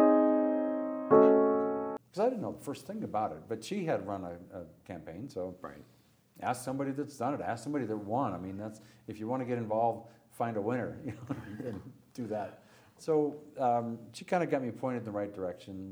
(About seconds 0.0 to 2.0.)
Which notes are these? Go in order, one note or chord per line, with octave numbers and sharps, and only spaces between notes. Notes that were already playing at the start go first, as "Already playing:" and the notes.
Already playing: C4 D#4 G#4 C#5
A3 C#4 F#4 A4 D#5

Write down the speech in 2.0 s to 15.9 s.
Because I didn't know the first thing about it, but she had run a, a campaign, so right. ask somebody that's done it. Ask somebody that won. I mean, that's if you want to get involved, find a winner, you know, and do that. So um, she kind of got me pointed in the right direction.